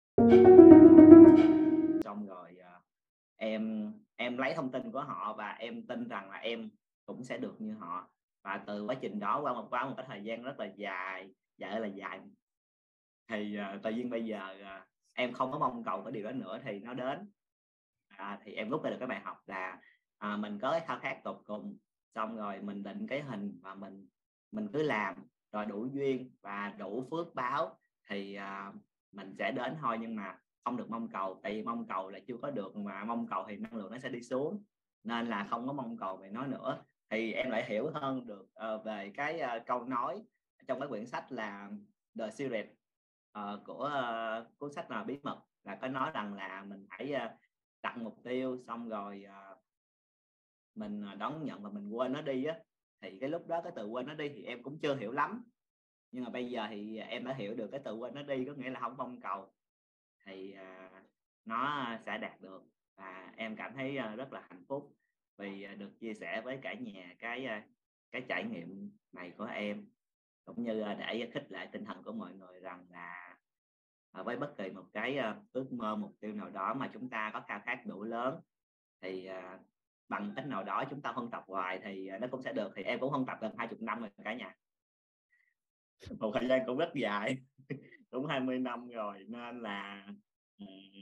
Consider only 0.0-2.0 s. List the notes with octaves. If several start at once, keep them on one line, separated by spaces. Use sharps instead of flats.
A#3
F#4
F#4
E4
D#4
E4
D#4
E4
D#4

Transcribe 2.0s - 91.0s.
Xong rồi uh, em em lấy thông tin của họ và em tin rằng là em cũng sẽ được như họ. Và từ quá trình đó qua một qua một cái thời gian rất là dài Dạ, dài là dài. Thì uh, tự nhiên bây giờ uh, em không có mong cầu cái điều đó nữa thì nó đến. À, thì em rút ra được cái bài học là à, mình có cái khao khát tột cùng xong rồi mình định cái hình và mình mình cứ làm rồi đủ duyên và đủ phước báo thì à, mình sẽ đến thôi nhưng mà không được mong cầu tại vì mong cầu là chưa có được mà mong cầu thì năng lượng nó sẽ đi xuống nên là không có mong cầu về nó nữa. Thì em lại hiểu hơn được uh, về cái uh, câu nói trong cái quyển sách là The Secret uh, của uh, cuốn sách là bí mật là có nói rằng là mình hãy uh, đặt mục tiêu xong rồi uh, mình đón nhận và mình quên nó đi á. Thì cái lúc đó cái từ quên nó đi thì em cũng chưa hiểu lắm. Nhưng mà bây giờ thì em đã hiểu được cái từ quên nó đi có nghĩa là không mong cầu. Thì uh, nó sẽ đạt được và em cảm thấy uh, rất là hạnh phúc vì uh, được chia sẻ với cả nhà cái uh, cái trải nghiệm này của em cũng như à, để khích lệ tinh thần của mọi người rằng là à, với bất kỳ một cái à, ước mơ, mục tiêu nào đó mà chúng ta có khao khát đủ lớn, thì bằng cách nào đó chúng ta phân tập hoài thì nó cũng sẽ được. Thì em cũng phân tập gần hai chục năm rồi cả nhà. Một thời gian cũng rất dài, cũng 20 năm rồi, nên là ừ,